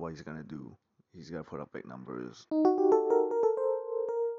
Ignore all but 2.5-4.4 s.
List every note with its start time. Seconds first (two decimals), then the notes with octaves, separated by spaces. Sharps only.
2.51 D#4
2.65 F#4
2.78 G4
2.92 A4
3.10 A#4
3.31 A#4
3.43 A4
3.57 C5
4.09 A#4